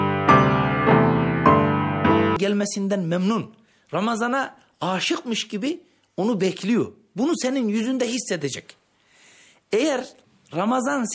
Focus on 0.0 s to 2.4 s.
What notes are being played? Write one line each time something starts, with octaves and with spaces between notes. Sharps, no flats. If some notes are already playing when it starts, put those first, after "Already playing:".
Already playing: G2 D3 G3
D2 C3 G3 D6
E2 C3 A3
G2 D3 A3 C6
G2 E3 A3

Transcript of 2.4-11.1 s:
gelmesinden memnun. Ramazan'a aşıkmış gibi onu bekliyor. Bunu senin yüzünde hissedecek. Eğer Ramazan